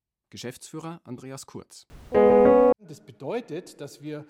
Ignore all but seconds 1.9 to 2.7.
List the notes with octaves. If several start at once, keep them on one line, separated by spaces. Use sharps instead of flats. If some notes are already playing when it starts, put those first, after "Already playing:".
G#3 B3
G#3
C#4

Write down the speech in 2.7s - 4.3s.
Das bedeutet, dass wir